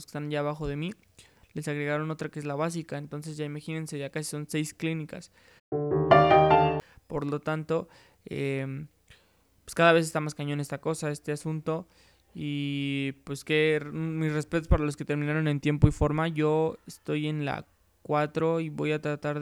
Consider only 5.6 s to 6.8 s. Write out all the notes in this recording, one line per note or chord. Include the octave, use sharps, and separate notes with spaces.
D3
D#2
D#2 D5 F5
D#2 D#5 G5
D3 F5 A5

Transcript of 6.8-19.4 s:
por lo tanto, em, pues cada vez está más cañón esta cosa, este asunto, y pues que mis respetos para los que terminaron en tiempo y forma, yo estoy en la 4 y voy a tratar